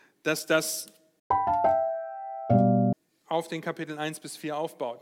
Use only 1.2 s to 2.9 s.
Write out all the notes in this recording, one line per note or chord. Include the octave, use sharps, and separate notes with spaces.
G5 B5
F5 A5
E5 G5
B2 G3 D5 F5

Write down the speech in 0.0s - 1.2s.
dass das